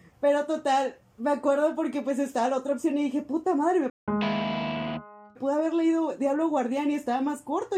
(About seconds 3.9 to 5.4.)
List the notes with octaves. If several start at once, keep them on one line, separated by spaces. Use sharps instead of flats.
G#3
D#2 E4